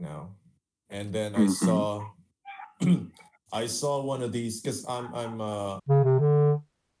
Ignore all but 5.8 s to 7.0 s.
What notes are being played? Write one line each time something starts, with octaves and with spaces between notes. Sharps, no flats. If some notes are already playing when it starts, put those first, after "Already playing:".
C#3
C3
D3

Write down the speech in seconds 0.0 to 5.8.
now, and then I Mhm. saw. I saw one of these because I'm I'm uh,